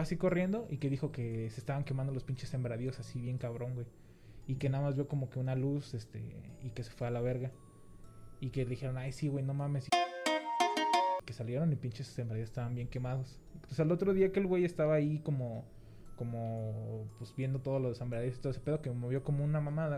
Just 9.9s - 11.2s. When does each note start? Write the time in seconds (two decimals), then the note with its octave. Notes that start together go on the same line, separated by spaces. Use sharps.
9.92 F4 C5
10.09 C5
10.26 D#4 F5
10.43 A#5
10.60 F4 G#4
10.77 D#4 A#5
10.93 F4 C#5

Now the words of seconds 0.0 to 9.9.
así corriendo y que dijo que se estaban quemando los pinches sembradíos así bien cabrón, güey. Y que nada más vio como que una luz, este, y que se fue a la verga. Y que le dijeron, ay, sí, güey, no mames.